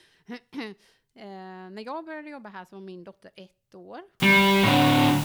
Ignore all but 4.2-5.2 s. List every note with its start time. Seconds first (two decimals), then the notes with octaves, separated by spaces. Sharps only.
4.23 G3
4.63 A2 D3